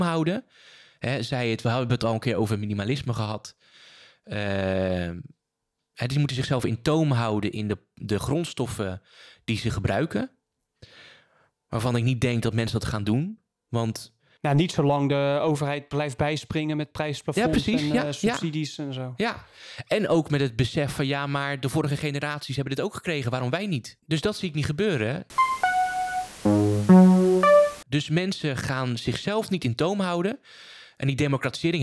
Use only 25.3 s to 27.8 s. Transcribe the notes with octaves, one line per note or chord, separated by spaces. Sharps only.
C6
F#5
G#2
F#3
D5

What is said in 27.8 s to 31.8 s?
Dus mensen gaan zichzelf niet in toom houden. En die democratisering